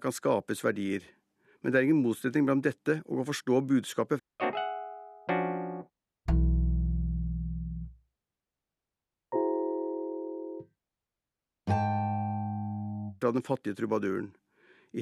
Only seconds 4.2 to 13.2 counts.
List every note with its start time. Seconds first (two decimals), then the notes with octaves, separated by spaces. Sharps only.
4.40 A#3 C4 D4 F#4 C#5 D#5
4.53 G#4 E5 F#5
5.29 F3 C#4 D4 F#4
6.28 B1 E3
9.32 E4 F#4 G#4 C5 A#5
11.67 G#2 F4 A4 G5 A5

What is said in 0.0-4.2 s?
det kan skapes verdier. Men det er ingen motsetning mellom dette og å forstå budskapet